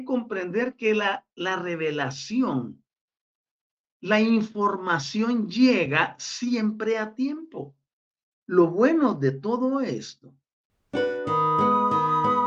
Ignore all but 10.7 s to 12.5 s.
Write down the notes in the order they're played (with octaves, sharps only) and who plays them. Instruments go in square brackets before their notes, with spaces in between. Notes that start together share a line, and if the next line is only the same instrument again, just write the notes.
[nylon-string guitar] D4 F#4 B4
[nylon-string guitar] D#3 [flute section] B5 D#6
[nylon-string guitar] G#3 B3
D#3
G#3 B3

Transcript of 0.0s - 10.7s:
comprender que la, la revelación la información llega siempre a tiempo. Lo bueno de todo esto